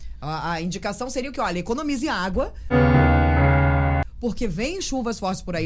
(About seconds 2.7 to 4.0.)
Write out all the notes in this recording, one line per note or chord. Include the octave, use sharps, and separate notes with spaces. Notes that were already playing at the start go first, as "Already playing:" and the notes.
Already playing: D#2 C#3 B3
D#2
C#3